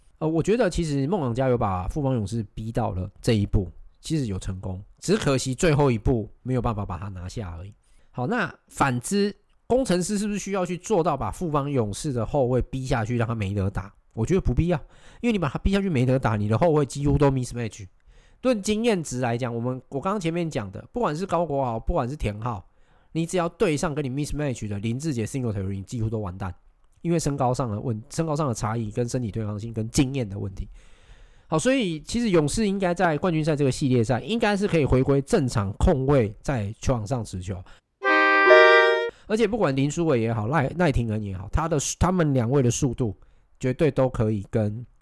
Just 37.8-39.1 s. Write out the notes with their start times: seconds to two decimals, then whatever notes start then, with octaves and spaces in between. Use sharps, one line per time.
38.04 D#4 G4 C5
38.46 F#4 A#4 D#5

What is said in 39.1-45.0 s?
而且不管林书伟也好，赖赖廷恩也好，他的他们两位的速度绝对都可以跟